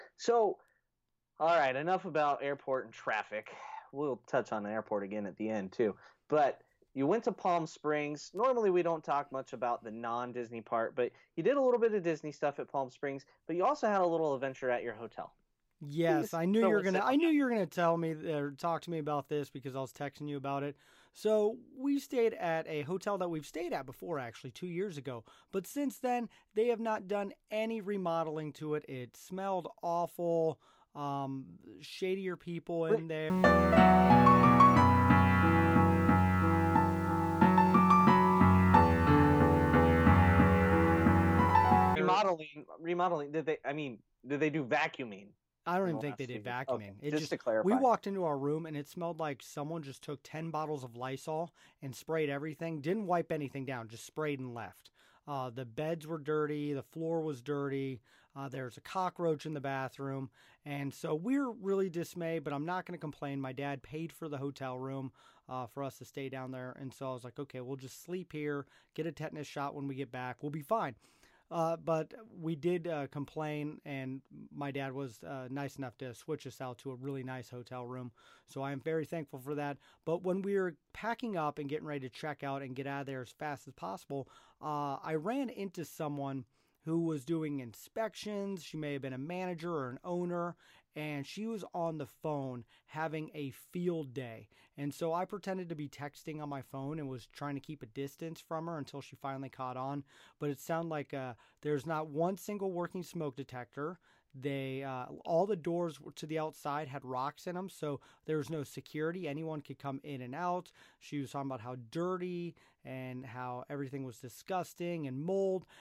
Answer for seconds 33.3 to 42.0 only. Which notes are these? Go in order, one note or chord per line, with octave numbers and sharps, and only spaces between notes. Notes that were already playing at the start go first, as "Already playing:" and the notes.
Already playing: F#3
E2 D5
E5
F#3 F#5
B2 G#5
C#6
B2 D6
C#6
F#2 B5
F#2
E3
F#2
F#2
E3
F#2 A5
E3
F#3 A5
A5
F#3 D6
D6
F#3 B5
F#2
E2 A5
D3
E2
E2
F#2
F#2
E3
F#2
F#3 B5
B5
A5
F#5
F#3 G#5